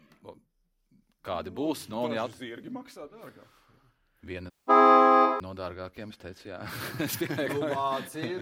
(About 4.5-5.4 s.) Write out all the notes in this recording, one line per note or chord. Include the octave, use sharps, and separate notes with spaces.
C4 E4 G#4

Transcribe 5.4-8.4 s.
no dārgākajiem, es teicu, jā. es tikai nu, Vācija